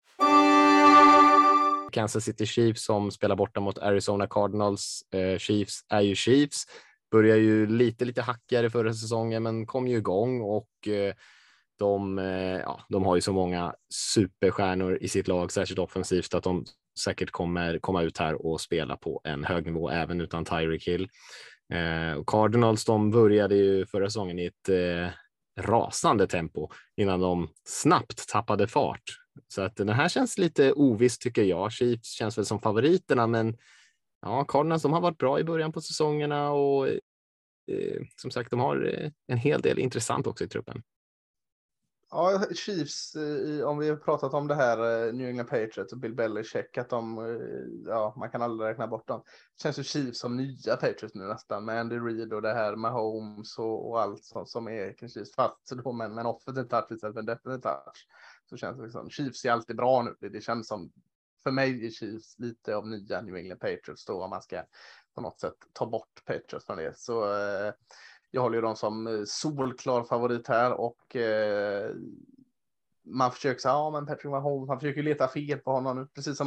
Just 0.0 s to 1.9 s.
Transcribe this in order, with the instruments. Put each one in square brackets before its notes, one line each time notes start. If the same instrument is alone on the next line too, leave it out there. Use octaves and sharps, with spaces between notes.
[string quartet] D4 G4 [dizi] D6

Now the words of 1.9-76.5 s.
Kansas City Chiefs som spelar borta mot Arizona Cardinals. Eh, Chiefs är ju Chiefs, börjar ju lite, lite hackigare förra säsongen, men kom ju igång och eh, de, eh, ja, de har ju så många superstjärnor i sitt lag, särskilt offensivt, att de säkert kommer komma ut här och spela på en hög nivå även utan Tyreek Hill. Eh, Cardinals de började ju förra säsongen i ett eh, rasande tempo innan de snabbt tappade fart. Så att den här känns lite oviss tycker jag. Chiefs känns väl som favoriterna, men ja, Cardinals de har varit bra i början på säsongerna och eh, som sagt, de har eh, en hel del intressant också i truppen. Ja, Chiefs, eh, om vi har pratat om det här, eh, New England Patriots och Bill Belichick, att de, eh, ja, man kan aldrig räkna bort dem. Det känns ju Chiefs som nya Patriots nu nästan, med Andy Reid och det här med Holmes och, och allt som, som är kring Chiefs, fast då men med en offensiv touch istället för en defensiv touch. Så känns det liksom, Chiefs är alltid bra nu, det, det känns som, för mig är Chiefs lite av nya New England Patriots då, om man ska på något sätt ta bort Patriots från det. Så jag håller ju dem som eh, solklar favorit här och eh, man försöker säga, ja men Patrick Mahomes, han försöker leta fel på honom, precis som